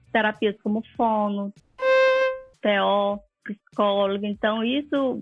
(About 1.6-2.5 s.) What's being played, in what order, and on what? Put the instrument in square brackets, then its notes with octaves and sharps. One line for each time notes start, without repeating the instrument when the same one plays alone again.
[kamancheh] C5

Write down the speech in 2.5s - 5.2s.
TO, psicólogo. Então isso